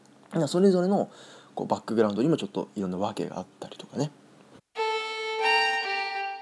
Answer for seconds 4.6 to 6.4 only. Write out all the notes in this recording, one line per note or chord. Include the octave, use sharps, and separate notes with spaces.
A4
G5 A#5
G4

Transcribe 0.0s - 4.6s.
それぞれのこうバックグラウンドにもちょっといろんな訳があったりとかね